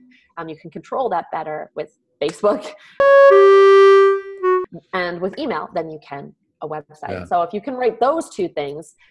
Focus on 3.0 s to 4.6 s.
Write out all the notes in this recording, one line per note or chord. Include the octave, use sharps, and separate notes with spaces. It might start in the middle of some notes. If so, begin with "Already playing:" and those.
Already playing: C#5
G4
F#4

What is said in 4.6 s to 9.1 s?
and with email than you can a website. Yeah. So if you can write those two things,